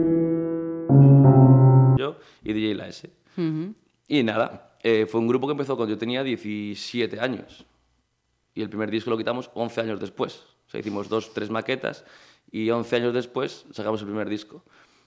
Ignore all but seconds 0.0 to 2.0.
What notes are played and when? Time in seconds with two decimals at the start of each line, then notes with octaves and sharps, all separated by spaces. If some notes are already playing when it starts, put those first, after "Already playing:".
Already playing: E3
0.89 C#3
1.24 C3